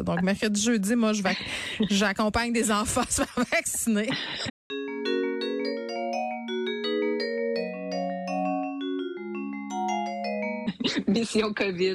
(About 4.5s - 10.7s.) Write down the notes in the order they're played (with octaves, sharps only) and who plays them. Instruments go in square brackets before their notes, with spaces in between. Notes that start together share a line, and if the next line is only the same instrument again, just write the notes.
[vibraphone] C#4 G#4
A#3
C#4 F#4 A#4
A#3
C#4 G#4 B4
A#3
A#4 C#5
F4
C#5 F5
A#3
A#3 D#5 F#5
A#3
A#3 F#4
A#3 G#4
D#4 G#4 B4
A#3
A#3 A#4 C#5
A#3
F#3 B4 D#5
C#4
F#3 C#5 F5
F#3
C#4 D#5 F#5
C#4
C#4
F#4
F4
G#3
C#4
G#3
F4 F#5 A#5
G#3 F5 G#5
G#3 C#5 F5
G#3 B4 D#5
A#3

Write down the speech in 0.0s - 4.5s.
Donc mercredi, jeudi, moi, je j'accompagne des enfants à se faire vacciner.